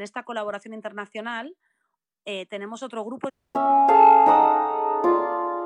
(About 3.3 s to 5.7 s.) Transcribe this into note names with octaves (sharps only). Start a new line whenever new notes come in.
C#4 E5
G#4 A4 F5 A5
D#4 F#5 D#6 E6
F4 D5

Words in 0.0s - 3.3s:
esta colaboración internacional, eh, tenemos otro grupo